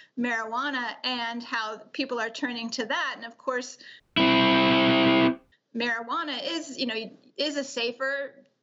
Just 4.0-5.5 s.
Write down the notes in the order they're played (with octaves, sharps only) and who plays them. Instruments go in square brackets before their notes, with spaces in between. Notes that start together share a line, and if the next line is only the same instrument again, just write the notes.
[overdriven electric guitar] C4 E4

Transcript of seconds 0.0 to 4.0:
marijuana, and how people are turning to that. And of course,